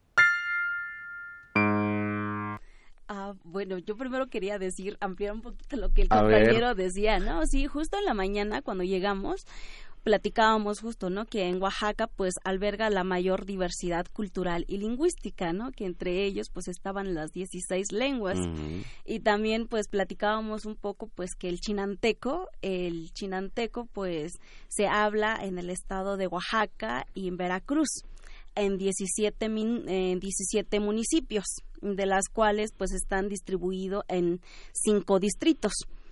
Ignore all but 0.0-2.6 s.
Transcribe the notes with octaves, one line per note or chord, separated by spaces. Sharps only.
F6 A6 C7
G#2 D7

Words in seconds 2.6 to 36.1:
Ah, bueno, yo primero quería decir, ampliar un poquito lo que el compañero decía, ¿no? Sí, justo en la mañana cuando llegamos, platicábamos justo, ¿no? Que en Oaxaca pues alberga la mayor diversidad cultural y lingüística, ¿no? Que entre ellos pues estaban las 16 lenguas. Y también pues platicábamos un poco pues que el chinanteco, el chinanteco pues se habla en el estado de Oaxaca y en Veracruz en 17, en 17 municipios, de las cuales pues están distribuidos en cinco distritos.